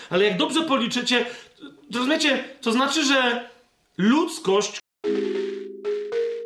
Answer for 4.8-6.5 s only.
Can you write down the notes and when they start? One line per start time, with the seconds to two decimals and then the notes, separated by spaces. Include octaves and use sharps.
5.04 G#3 C4 E4 G#4
5.15 G4
5.25 F#4
5.35 G4
5.85 G#4
6.12 A#4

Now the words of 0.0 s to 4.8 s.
Ale jak dobrze policzycie, rozumiecie, to znaczy, że ludzkość,